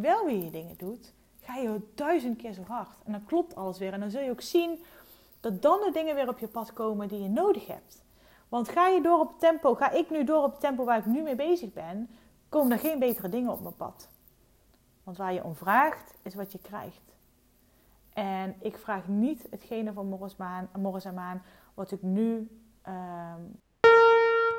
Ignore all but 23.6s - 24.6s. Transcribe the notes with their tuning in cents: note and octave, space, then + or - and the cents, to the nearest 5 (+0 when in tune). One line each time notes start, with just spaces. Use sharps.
A#4 -30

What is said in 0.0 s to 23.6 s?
wel weer je dingen doet, ga je duizend keer zo hard. En dan klopt alles weer. En dan zul je ook zien dat dan de dingen weer op je pad komen die je nodig hebt. Want ga je door op het tempo, ga ik nu door op het tempo waar ik nu mee bezig ben, komen er geen betere dingen op mijn pad. Want waar je om vraagt, is wat je krijgt. En ik vraag niet hetgene van Morris en Maan, wat ik nu ehm,